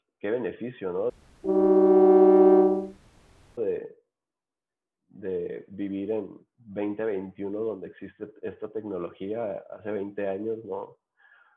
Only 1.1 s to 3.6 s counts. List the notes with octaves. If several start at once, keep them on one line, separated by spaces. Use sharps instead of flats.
G3 D#4 F#4